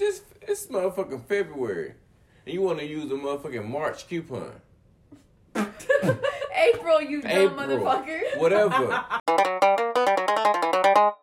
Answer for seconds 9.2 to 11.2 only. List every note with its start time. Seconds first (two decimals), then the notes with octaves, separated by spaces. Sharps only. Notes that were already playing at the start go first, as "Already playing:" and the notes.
9.28 E3
9.38 G3
9.45 F#3
9.62 G3
9.78 A#3
9.95 B3
10.07 G3
10.17 F#3
10.28 G#3
10.36 A3
10.45 G#3
10.54 F3
10.62 E3
10.73 F#3
10.84 G3
10.96 G#3